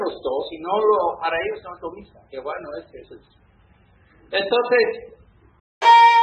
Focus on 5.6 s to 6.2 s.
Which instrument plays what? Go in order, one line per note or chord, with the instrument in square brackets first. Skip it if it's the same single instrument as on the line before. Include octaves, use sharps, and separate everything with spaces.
[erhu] A#4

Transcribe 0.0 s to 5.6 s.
los dos y no lo, para ellos no es lo mismo. Jehová no es Jesús. Entonces,